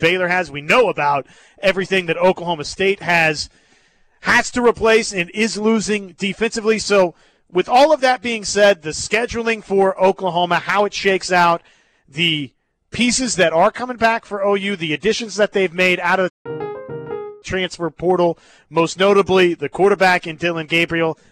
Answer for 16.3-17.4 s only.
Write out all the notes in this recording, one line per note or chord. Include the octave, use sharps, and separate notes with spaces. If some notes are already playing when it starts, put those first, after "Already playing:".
C3 D#3 A#4
G#4
C5
C3 D#3 A#4
A#4
G#4